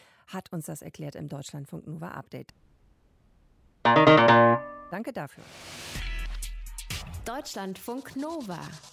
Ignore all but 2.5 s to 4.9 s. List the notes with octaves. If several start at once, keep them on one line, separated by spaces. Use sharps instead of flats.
A#2
D#3
D#3
A#2
A#2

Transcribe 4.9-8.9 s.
Danke dafür. Deutschlandfunk Nova